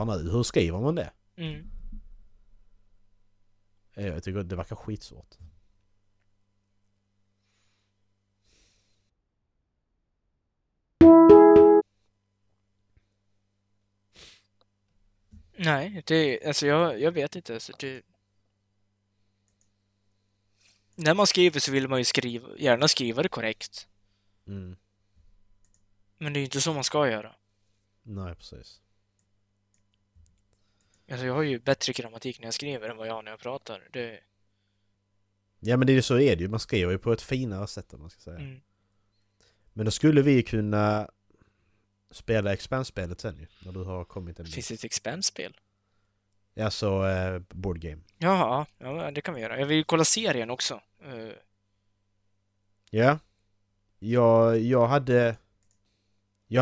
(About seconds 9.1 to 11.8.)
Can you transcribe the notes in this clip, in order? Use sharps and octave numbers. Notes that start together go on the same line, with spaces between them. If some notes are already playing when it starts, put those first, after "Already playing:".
E4
G#4
G#4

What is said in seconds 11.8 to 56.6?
Nej, det alltså jag, jag vet inte. Alltså det... När man skriver så vill man ju skriva, gärna skriva det korrekt. Mm. Men det är ju inte så man ska göra. Nej, precis. Alltså jag har ju bättre grammatik när jag skriver än vad jag har när jag pratar. Det... Ja men det är ju så är det ju. Man skriver ju på ett finare sätt om man ska säga. Mm. Men då skulle vi ju kunna spela expandspelet sen ju. När du har kommit en bit. Finns det ett expenspel? Alltså eh, board game. Jaha, ja det kan vi göra. Jag vill kolla serien också. Eh, Ja. Jag, jag hade... Jag